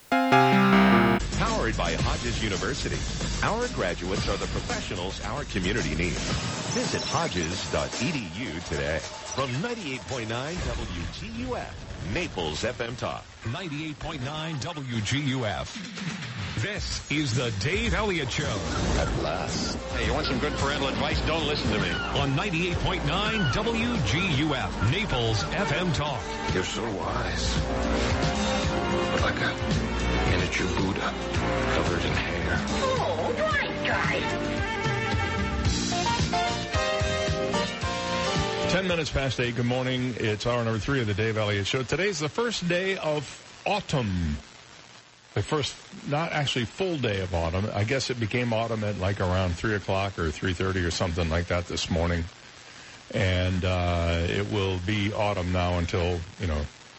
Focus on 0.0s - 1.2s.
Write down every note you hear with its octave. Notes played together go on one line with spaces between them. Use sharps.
C4 F5 G#5
C3 F5 G#5
G3
C2
A#2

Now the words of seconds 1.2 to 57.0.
Powered by Hodges University. Our graduates are the professionals our community needs. Visit hodges.edu today. From 98.9 WGUF, Naples FM Talk. 98.9 WGUF. This is the Dave Elliott Show. At last. Hey, you want some good parental advice? Don't listen to me. On 98.9 WGUF, Naples FM Talk. You're so wise. Like a miniature Buddha covered in hair. Oh, right, guy. Ten minutes past eight. Good morning. It's hour number three of the Dave Elliott Show. Today's the first day of autumn. The first, not actually full day of autumn. I guess it became autumn at like around three o'clock or three thirty or something like that this morning, and uh, it will be autumn now until you know